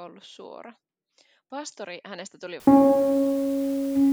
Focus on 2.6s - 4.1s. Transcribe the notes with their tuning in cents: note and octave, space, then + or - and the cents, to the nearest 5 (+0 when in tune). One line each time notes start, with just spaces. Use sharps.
C#4 -15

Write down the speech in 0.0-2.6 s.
ollut suora. Pastori hänestä tuli